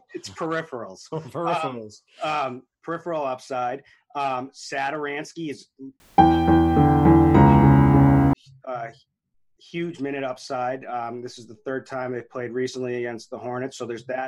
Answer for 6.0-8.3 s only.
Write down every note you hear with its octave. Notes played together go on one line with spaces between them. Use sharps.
E2 G5
E2
D3
E2
C#2 A#5
C#3
C#3